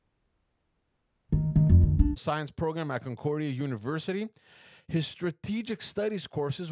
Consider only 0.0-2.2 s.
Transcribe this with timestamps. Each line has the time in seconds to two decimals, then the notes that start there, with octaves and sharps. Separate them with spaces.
1.32 D#3
1.56 D#3
1.69 F2
1.83 D3
1.99 D4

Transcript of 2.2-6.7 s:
science program at Concordia University. His strategic studies courses